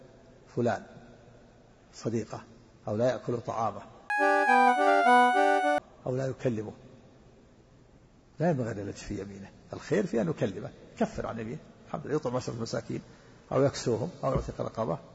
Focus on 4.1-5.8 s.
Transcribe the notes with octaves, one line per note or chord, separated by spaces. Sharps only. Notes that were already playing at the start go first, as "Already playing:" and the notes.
Already playing: G#5
D4 G4
B3 G5
F#5
D4 G4
F5
B3 F#5
D4 G4
D4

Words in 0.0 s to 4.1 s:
فلان صديقه أو لا يأكل طعامه